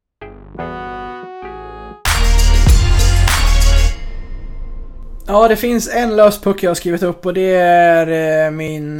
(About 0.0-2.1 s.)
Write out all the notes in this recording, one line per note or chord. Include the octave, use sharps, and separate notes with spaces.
G1 G#4 E5 G5
E2 B3 F#4 G#4 A4
A1 G4 G#4 G5